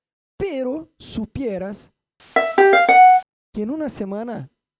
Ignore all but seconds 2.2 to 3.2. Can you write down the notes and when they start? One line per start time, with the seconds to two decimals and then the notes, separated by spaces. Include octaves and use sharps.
2.36 E5
2.58 G4
2.73 F5
2.89 F#5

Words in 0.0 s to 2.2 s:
pero supieras